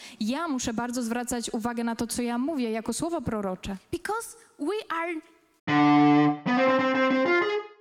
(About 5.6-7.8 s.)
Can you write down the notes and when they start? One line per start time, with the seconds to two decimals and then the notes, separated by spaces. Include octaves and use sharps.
5.68 D3
6.47 B3
6.57 C4
6.68 C4
6.79 C4
6.95 C4
7.11 C4
7.26 F4
7.42 G#4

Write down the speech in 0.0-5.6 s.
Ja muszę bardzo zwracać uwagę na to, co ja mówię jako słowo prorocze. Because we are